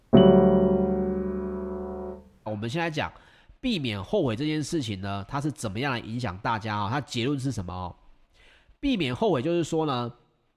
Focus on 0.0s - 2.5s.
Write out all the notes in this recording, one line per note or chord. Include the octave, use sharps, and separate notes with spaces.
D2 F#3 G3 F#7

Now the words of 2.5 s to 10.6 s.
我们先来讲避免后悔这件事情呢，它是怎么样来影响大家哦？它结论是什么哦？避免后悔就是说呢。